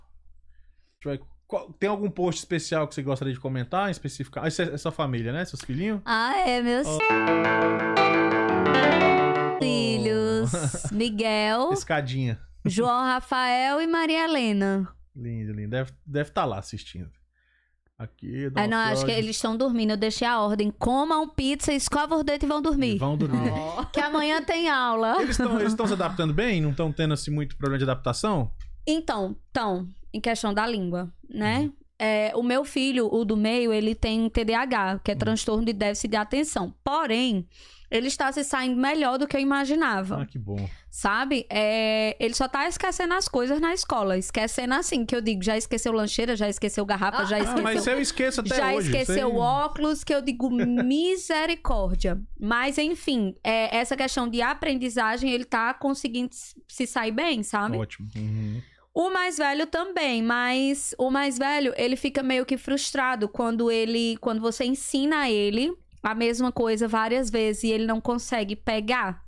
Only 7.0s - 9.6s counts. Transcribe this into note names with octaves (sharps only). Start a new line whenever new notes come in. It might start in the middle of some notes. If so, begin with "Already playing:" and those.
Already playing: A4
A2
E3
A2
E3
A2
E3 G4
A2
A2
F#2
D3
C4
F#2 D4
E4
D3 F#4
D3
D3